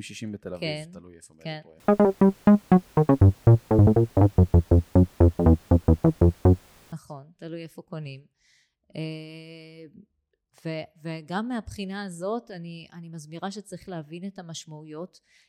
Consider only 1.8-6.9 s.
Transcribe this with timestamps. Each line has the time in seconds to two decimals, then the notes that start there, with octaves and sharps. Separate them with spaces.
1.88 G#3
2.00 G#3
2.05 G3
2.21 G3
2.47 G#3
2.72 F#3
2.97 D#3
3.09 C#3
3.21 G2
3.47 A#2
3.71 A2
3.79 G#2
3.87 A2
3.96 A#2
4.17 G2
4.21 G#2
4.38 F#2
4.54 F2
4.71 F2
4.95 F#2
5.20 F2
5.39 F2
5.46 E2
5.71 F2
5.88 E2
6.04 E2
6.21 F2
6.45 F#2